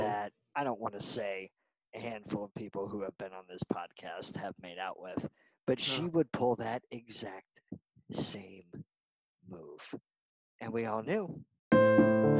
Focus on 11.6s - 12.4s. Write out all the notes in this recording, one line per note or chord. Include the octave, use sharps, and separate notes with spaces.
A2 C5
A2
D3